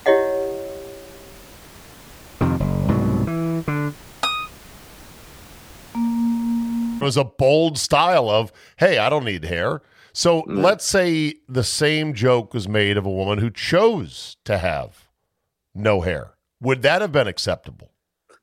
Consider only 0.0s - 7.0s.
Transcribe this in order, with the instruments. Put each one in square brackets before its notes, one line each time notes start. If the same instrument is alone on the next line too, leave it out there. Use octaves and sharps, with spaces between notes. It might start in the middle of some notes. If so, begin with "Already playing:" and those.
[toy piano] E4 G4 C#5 D#5 F#5
[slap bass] F2 C3 D#3
F#1
C2 G#2 B2 F#3
E3
D3
[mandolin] D#6
[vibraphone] A#3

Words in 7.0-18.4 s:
It was a bold style of, hey, I don't need hair. So Mm. let's say the same joke was made of a woman who chose to have no hair. Would that have been acceptable?